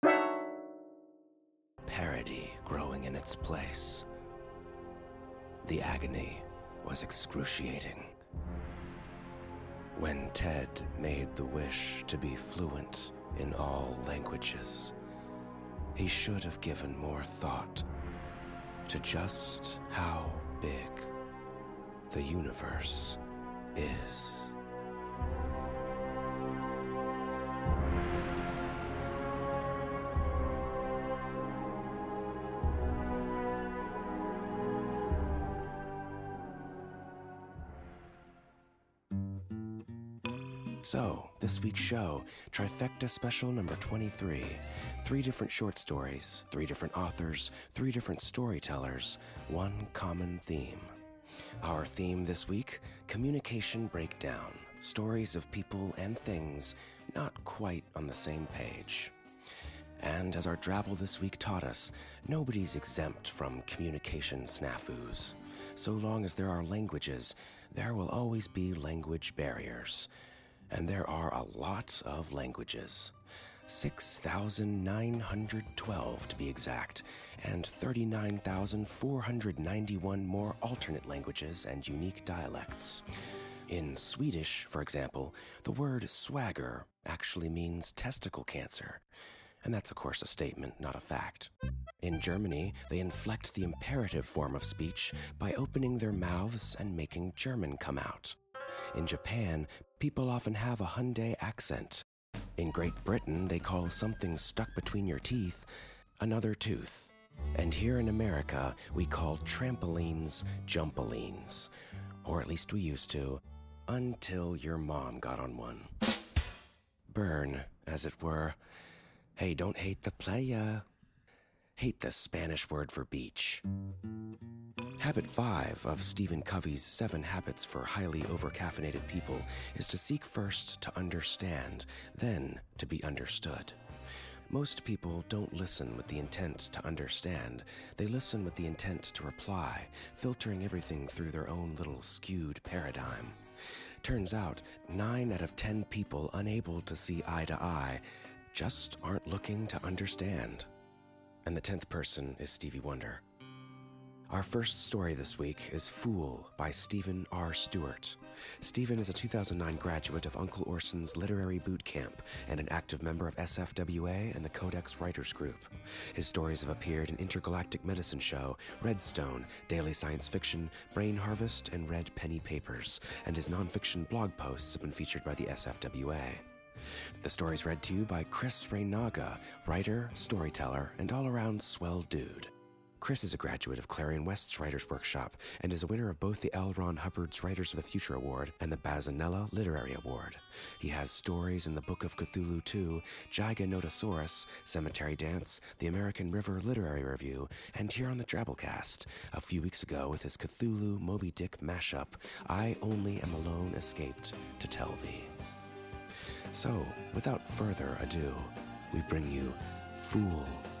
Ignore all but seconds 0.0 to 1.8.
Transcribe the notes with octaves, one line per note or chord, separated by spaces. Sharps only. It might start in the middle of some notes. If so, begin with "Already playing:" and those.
D4 D#4 F#4 C#5 E5 F#5